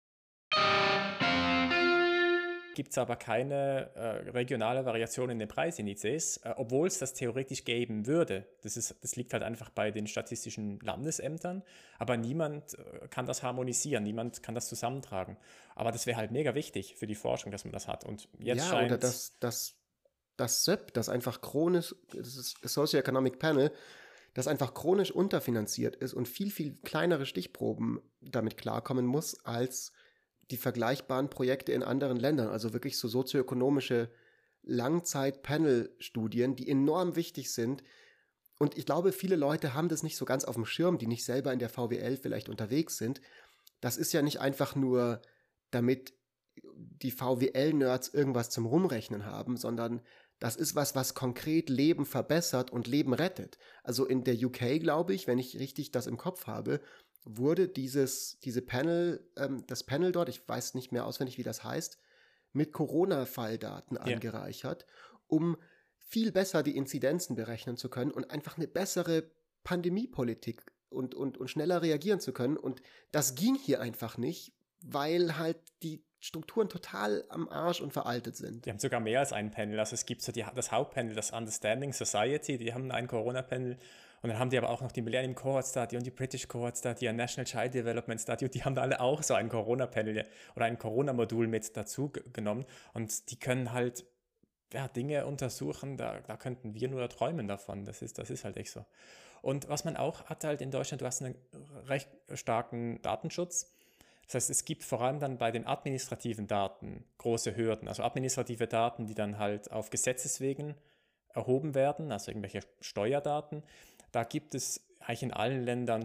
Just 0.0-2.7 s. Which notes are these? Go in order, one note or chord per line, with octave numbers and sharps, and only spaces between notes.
G3 D#5
C4 F5
F4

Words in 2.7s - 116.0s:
gibt es aber keine äh, regionale Variation in den Preisindizes, äh, obwohl es das theoretisch geben würde. Das, ist, das liegt halt einfach bei den statistischen Landesämtern, aber niemand äh, kann das harmonisieren, niemand kann das zusammentragen. Aber das wäre halt mega wichtig für die Forschung, dass man das hat. Und jetzt ja, scheint... Oder das, das, das SEP, das einfach chronisch, das ist Socioeconomic Panel, das einfach chronisch unterfinanziert ist und viel, viel kleinere Stichproben damit klarkommen muss als die vergleichbaren Projekte in anderen Ländern, also wirklich so sozioökonomische Langzeit-Panel-Studien, die enorm wichtig sind. Und ich glaube, viele Leute haben das nicht so ganz auf dem Schirm, die nicht selber in der VWL vielleicht unterwegs sind. Das ist ja nicht einfach nur, damit die VWL-Nerds irgendwas zum Rumrechnen haben, sondern das ist was, was konkret Leben verbessert und Leben rettet. Also in der UK, glaube ich, wenn ich richtig das im Kopf habe, wurde dieses, diese Panel, ähm, das Panel dort, ich weiß nicht mehr auswendig, wie das heißt, mit Corona-Falldaten ja. angereichert, um viel besser die Inzidenzen berechnen zu können und einfach eine bessere Pandemiepolitik und, und, und schneller reagieren zu können. Und das ging hier einfach nicht, weil halt die Strukturen total am Arsch und veraltet sind. Die haben sogar mehr als ein Panel. Also es gibt so die, das Hauptpanel, das Understanding Society, die haben ein Corona-Panel und dann haben die aber auch noch die Millennium Cohort Study und die British Cohort Study und National Child Development Study und die haben da alle auch so ein Corona-Panel oder ein Corona-Modul mit dazu genommen und die können halt ja, Dinge untersuchen, da, da könnten wir nur träumen davon. Das ist, das ist halt echt so. Und was man auch hat halt in Deutschland, du hast einen recht starken Datenschutz. Das heißt, es gibt vor allem dann bei den administrativen Daten große Hürden, also administrative Daten, die dann halt auf Gesetzeswegen erhoben werden, also irgendwelche Steuerdaten. Da gibt es eigentlich in allen Ländern